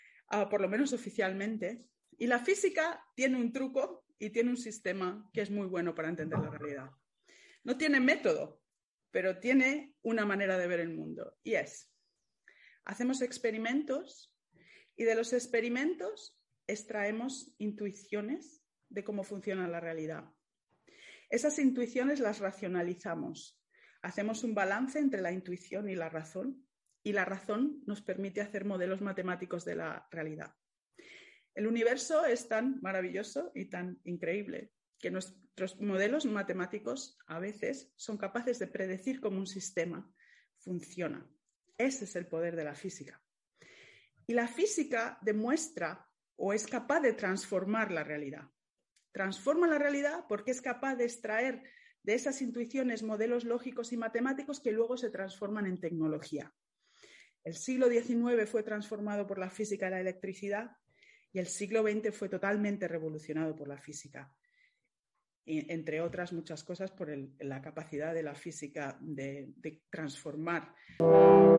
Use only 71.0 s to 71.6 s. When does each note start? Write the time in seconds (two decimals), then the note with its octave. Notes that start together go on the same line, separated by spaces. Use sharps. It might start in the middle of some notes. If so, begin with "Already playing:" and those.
Already playing: G2 E3
71.10 G3